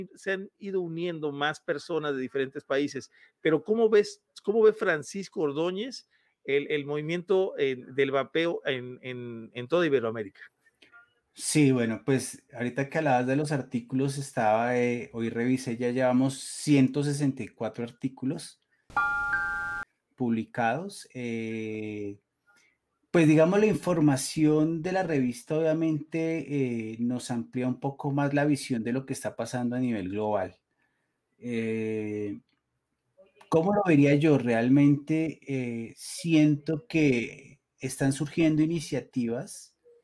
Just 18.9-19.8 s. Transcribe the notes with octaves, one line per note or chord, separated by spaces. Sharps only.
G#5 D6 F6
G6